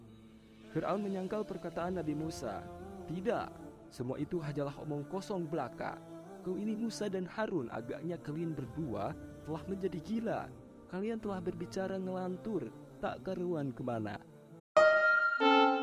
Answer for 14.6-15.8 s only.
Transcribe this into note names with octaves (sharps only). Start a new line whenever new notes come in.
D#5 F6
C4 C#4 A4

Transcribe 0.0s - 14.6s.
Fir'aun menyangkal perkataan Nabi Musa, Tidak, semua itu hanyalah omong kosong belaka. Kau ini Musa dan Harun agaknya kalian berdua telah menjadi gila. Kalian telah berbicara ngelantur, tak keruan ke mana.